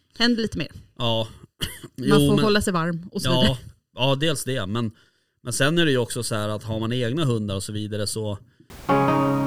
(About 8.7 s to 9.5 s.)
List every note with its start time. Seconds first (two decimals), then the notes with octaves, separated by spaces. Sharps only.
8.89 C#3 G#3 C#4
9.08 D#4